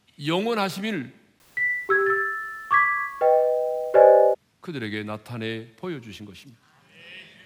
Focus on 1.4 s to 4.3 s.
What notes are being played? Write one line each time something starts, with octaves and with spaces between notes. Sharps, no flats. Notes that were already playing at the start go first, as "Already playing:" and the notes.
B6
G4 E6 G#6
E6 A6
C#6 D6 G#6 B6
B4 D#5 G5
G4 B4 C5 D5 D#5 G#5